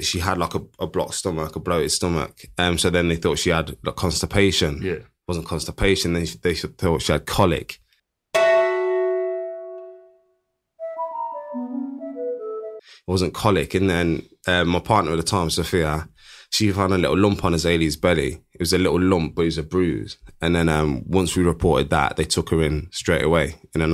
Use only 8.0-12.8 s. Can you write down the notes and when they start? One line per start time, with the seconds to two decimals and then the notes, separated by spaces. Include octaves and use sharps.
8.35 F#4 E5 A5
10.80 E5
10.98 B5
11.12 A#5
11.33 D5
11.53 B3
11.72 C#4
12.00 E5
12.15 B4
12.38 A4
12.62 E5